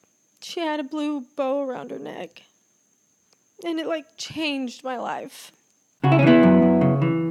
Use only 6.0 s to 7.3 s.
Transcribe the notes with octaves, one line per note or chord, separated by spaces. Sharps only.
C#3 F#4
E4
C#4
E3 B3 E4
F#2
F#2
C#3
E3